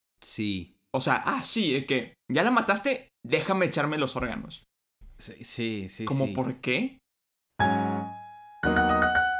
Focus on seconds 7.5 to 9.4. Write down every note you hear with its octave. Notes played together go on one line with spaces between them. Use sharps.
G#2 F#3 C#4 G#5 G#6
D#2 D#3 F#3 B3 D#4 F#5 F#6
F#5 F#6
D#5 D#6
F#5 F#6
F#5 F#6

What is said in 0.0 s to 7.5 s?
Sí. O sea, ah, sí, es que ya la mataste, déjame echarme los órganos. Sí, sí, sí. ¿Como por qué?